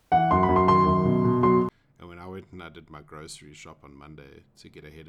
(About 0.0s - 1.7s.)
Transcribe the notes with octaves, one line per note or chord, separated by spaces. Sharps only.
E3 F#5
F#2 C6
B5
F#2
C6
D#3 C6
F#2
B2
B2
F#3 C6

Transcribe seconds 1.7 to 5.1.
And when I went and I did my grocery shop on Monday to get ahead